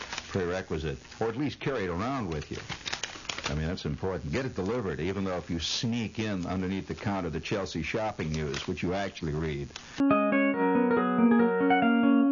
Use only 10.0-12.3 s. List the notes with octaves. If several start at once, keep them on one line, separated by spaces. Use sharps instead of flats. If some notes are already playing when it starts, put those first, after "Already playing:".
Already playing: C#4
G#3 D#5
C#4 C#5
F#3 A#4
B3
A#4
F#3 G#4
A#3
G#4
F#3 A#4
C#4
F#5
A#3 F5
C#4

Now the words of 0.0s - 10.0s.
prerequisite, or at least carry it around with you. I mean, that's important. Get it delivered, even though if you sneak in underneath the counter the Chelsea shopping news, which you actually read.